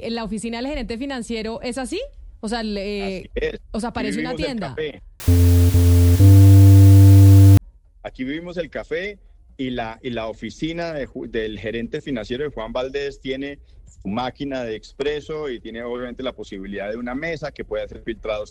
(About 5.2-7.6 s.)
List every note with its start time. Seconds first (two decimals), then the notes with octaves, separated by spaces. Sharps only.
5.27 F2
5.74 F2
6.19 G2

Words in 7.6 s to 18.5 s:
Aquí vivimos el café y la, y la oficina de del gerente financiero de Juan Valdés tiene máquina de expreso y tiene obviamente la posibilidad de una mesa que puede hacer filtrados